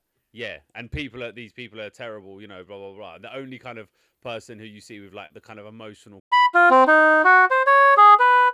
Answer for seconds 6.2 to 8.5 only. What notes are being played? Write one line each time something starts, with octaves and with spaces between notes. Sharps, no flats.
B5
F4
C4
D#4
F#4
C5
C#5
G#4
B4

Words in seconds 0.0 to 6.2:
yeah, and people are these people are terrible, you know, blah blah blah. And the only kind of person who you see with like the kind of emotional